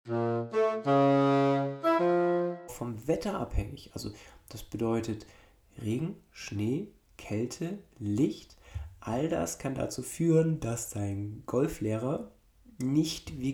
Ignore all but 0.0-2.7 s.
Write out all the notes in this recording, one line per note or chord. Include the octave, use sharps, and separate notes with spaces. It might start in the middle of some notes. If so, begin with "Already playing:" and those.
A#2
A3
C#3
E4
F3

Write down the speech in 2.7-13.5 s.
vom Wetter abhängig. Also das bedeutet Regen, Schnee, Kälte, Licht. All das kann dazu führen, dass dein Golflehrer nicht wie